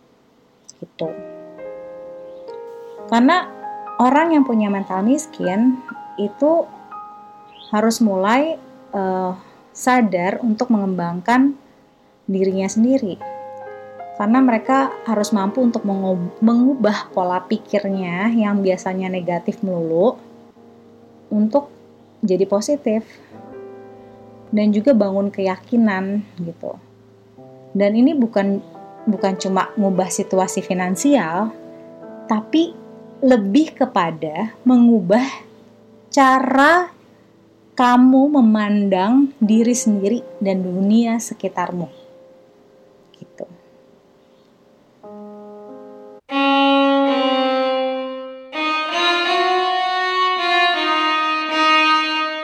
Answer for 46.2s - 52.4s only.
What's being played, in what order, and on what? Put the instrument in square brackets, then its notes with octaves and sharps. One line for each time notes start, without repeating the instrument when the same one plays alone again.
[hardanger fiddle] C#4
C4
D#4
F4
F#4
F4
D#4
D#4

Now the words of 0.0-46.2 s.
Gitu. Karena orang yang punya mental miskin itu harus mulai uh, sadar untuk mengembangkan dirinya sendiri. Karena mereka harus mampu untuk mengubah pola pikirnya yang biasanya negatif melulu untuk jadi positif dan juga bangun keyakinan gitu. Dan ini bukan bukan cuma ngubah situasi finansial, tapi lebih kepada mengubah cara kamu memandang diri sendiri dan dunia sekitarmu.